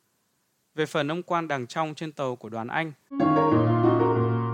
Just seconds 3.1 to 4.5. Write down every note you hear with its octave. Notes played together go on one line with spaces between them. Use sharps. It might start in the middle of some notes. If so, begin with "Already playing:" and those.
Already playing: C#4
D#3 C#5 F5
A#4 C#5
A#2 D#4
F4
C#4 D#4 F#4
F#4 A#4
A#2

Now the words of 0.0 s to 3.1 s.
Về phần ông quan đằng trong trên tàu của đoàn Anh,